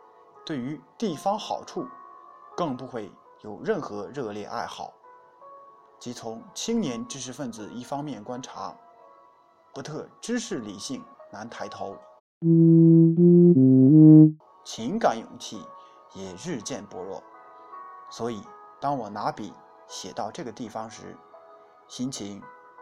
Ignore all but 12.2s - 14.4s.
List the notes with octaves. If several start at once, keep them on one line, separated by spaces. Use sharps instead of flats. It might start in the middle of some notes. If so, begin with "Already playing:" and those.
E3
F3
C3
D#3